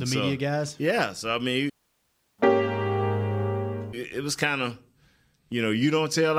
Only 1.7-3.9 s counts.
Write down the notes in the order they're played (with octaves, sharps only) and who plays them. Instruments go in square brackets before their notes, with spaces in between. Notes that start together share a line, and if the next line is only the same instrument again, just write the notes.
[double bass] G#2 [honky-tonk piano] A#3 C#4 G4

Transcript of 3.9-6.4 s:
it, it was kind of, you know, you don't tell,